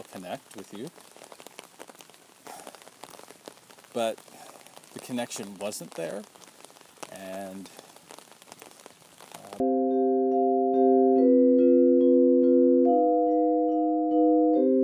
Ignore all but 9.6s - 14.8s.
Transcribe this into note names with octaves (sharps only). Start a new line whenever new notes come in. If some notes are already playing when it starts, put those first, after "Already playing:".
Already playing: C4 G4 C5 F5
C4 G4 C5 F5
C4 G4 C5 F5
C4 G4 C5 F5
C4 F4 B4
C4 F4 B4
C4 F4 B4
C4 F4 B4
D#4 B4 F5
D#4 B4 F5
D#4 B4 F5
D#4 B4 F5
C4 G4 C5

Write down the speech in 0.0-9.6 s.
connect with you. But the connection wasn't there, and uh,